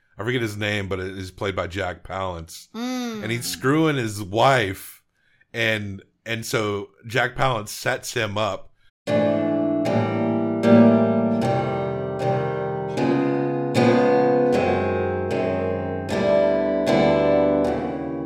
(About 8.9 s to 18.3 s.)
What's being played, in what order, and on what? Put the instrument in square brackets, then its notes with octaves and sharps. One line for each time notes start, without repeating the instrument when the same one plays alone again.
[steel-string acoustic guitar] G#2 E3 A3 D4
A2 E3 G3 A#3
A2 E3 G3 A#3
F2 C3 D#3 G3
F2 C3 D#3 G3
C#3 F3 G#3 B3
C#3 F3 G#3 B3
F#2 D#3 G#3 C4
F#2 D#3 G#3 C4
D2 D3 G3 B3 E4
D2 D3 G3 B3 E4
D#2 C#3 E3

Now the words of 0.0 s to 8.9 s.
I forget his name, but it is played by Jack Palance, Mm. and he's screwing his wife, and and so Jack Palance sets him up